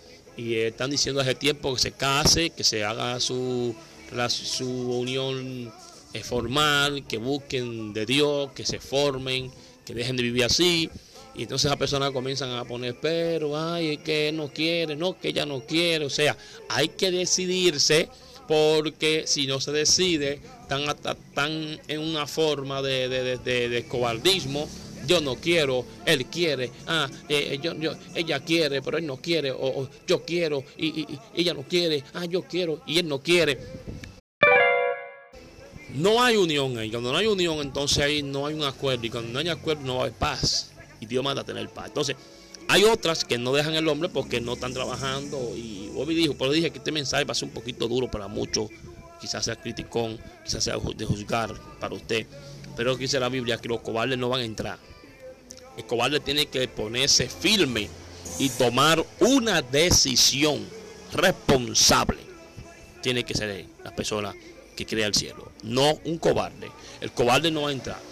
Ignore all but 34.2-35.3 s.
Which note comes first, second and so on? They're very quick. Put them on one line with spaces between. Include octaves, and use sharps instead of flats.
D5 B4 G5 C#5 F5